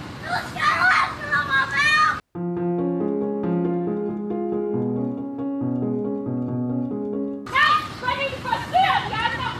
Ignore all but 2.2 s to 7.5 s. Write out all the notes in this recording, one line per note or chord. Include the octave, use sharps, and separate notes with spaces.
F3
F3
C#4
G#3
C#4
F3
F4
G#3
G#3
F4
G#3
B2
C#4
C#4
C#4
B2
G#3
C#4
B2
B2
C#4
G#3
C#4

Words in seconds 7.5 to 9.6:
Ja, fordi du forstyrrer de andre!